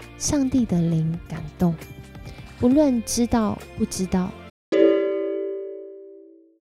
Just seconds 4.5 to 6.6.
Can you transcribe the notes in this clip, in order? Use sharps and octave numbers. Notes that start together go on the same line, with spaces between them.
E4 G4 A4 C#5 D5